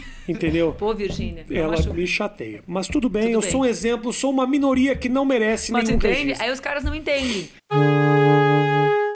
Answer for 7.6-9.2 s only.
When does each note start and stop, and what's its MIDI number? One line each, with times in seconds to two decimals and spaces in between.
7.72 8.86 50
7.72 9.13 68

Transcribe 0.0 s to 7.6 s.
Entendeu? Pô, Virgínia. Ela acho- me chateia. Mas tudo bem, Tudo eu bem. sou um exemplo, sou uma minoria que não merece Mas nenhum entende? registro. Aí os caras não entendem.